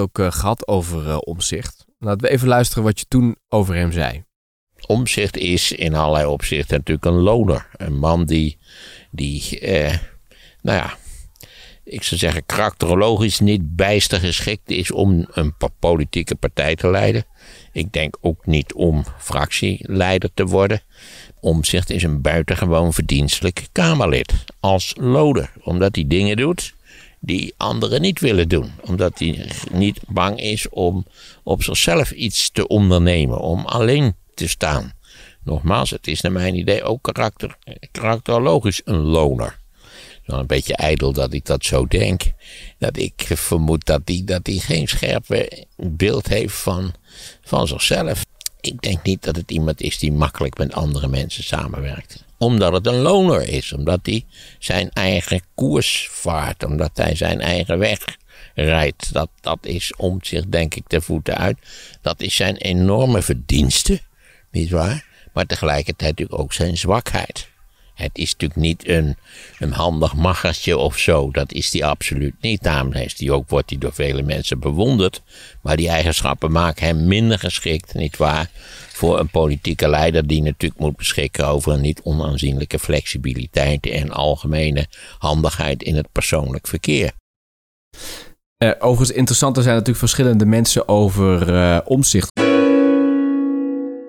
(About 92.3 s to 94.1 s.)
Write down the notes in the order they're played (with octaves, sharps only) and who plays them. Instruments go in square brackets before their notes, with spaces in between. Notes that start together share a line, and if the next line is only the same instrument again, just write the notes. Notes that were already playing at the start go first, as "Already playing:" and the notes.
[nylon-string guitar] B3 C#4 E4 A#4 B4